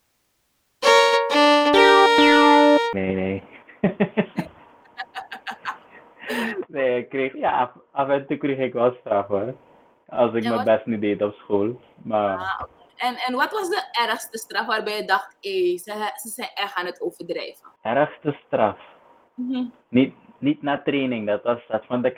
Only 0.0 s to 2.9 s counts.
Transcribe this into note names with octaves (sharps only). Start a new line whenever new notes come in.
A#4 C#5
D4
G4 A#4
D4